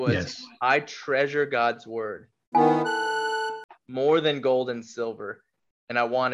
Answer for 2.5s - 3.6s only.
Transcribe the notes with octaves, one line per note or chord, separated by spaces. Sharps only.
D#3 B3 E4 G#5
A4 F#6